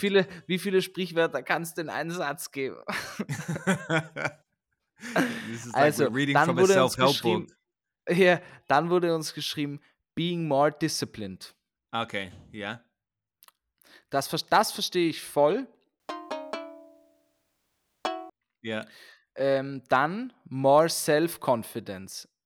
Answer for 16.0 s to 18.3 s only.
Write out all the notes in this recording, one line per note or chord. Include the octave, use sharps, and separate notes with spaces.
D#4 F4
C#4 D#4
D4 E4
E4 F#4